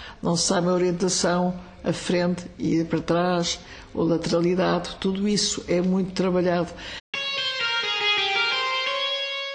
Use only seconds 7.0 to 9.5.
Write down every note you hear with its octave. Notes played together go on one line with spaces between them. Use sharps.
C#5
C5
A#4
G#4
G#4
G4
A#4
C5
C#5